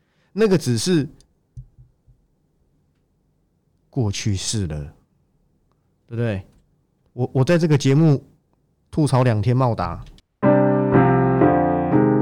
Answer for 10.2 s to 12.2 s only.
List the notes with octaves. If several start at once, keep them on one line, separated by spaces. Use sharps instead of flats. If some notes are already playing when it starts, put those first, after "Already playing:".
C3 G3 D4
C2 C3 F3 C4
F2 D3 F3
C3 D#3 G#3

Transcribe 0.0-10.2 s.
那个只是。过去式了，对不对？我我在这个节目吐槽两天茂达，